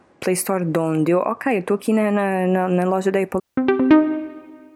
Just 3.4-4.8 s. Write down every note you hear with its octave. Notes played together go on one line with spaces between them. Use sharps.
C4
G4
C4
D#4